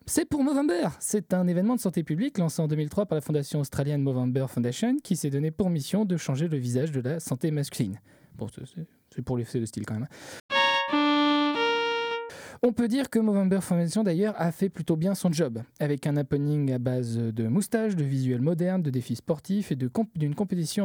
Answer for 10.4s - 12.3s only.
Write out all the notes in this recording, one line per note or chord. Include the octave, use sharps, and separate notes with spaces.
C#5 A#5
D4
A#4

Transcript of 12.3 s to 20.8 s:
On peut dire que Movember Foundation d'ailleurs a fait plutôt bien son job, avec un happening à base de moustaches, de visuels modernes, de défis sportifs et d'une comp compétition